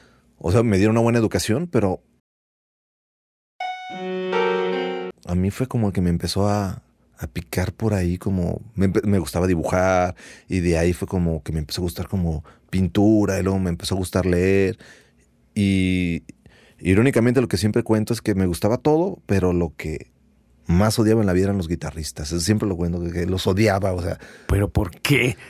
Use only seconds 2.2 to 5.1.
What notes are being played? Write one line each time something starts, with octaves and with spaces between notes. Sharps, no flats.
F#5
F#3
G4 A4 A#4
C4